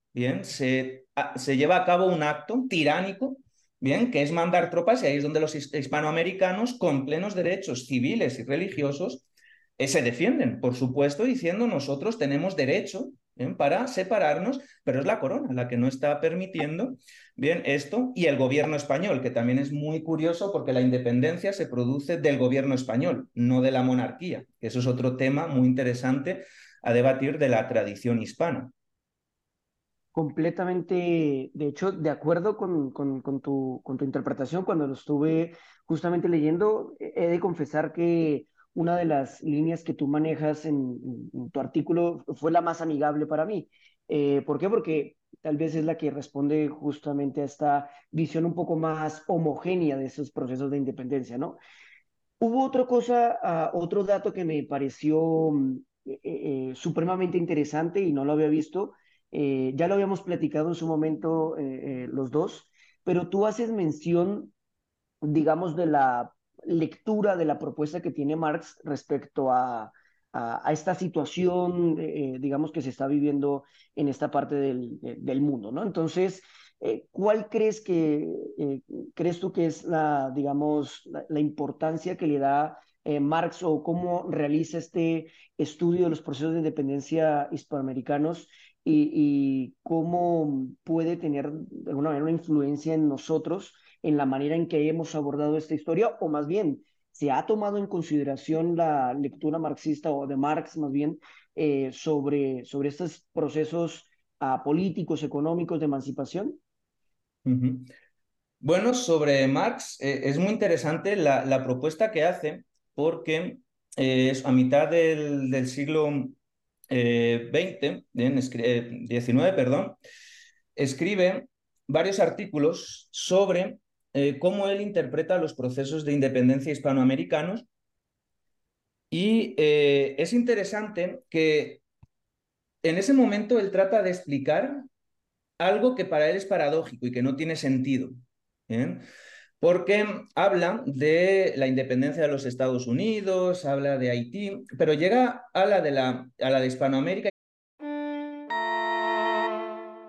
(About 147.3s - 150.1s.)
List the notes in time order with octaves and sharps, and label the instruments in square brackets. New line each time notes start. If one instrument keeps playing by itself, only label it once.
[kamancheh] D4
[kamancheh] A3 F4 [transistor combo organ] A#5